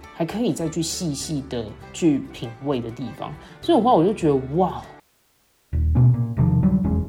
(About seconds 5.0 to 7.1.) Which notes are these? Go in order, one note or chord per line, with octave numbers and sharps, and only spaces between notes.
D#1
B2 A3 C#4
A#2
E1 C3 D#3 F3
C#2 D3 F#3 G3
F1 E2 G#3 C#4